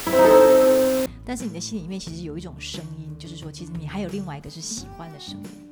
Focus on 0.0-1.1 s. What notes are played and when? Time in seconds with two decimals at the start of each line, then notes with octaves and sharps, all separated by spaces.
0.07 E4
0.13 C4
0.19 D#4
0.25 A4
0.31 C4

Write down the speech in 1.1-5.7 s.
但是你的心里面其实有一种声音，就是说，其实你还有另外一个是喜欢的声音。